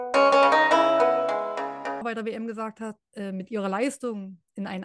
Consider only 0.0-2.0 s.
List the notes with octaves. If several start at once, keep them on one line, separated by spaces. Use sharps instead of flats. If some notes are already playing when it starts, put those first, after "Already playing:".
Already playing: B3
G#3 C#4
C#4
C#3
D#4
C#3 E4
B3
G#3
C#3
C#3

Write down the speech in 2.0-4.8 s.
bei der WM gesagt habe, äh, mit ihrer Leistung in einem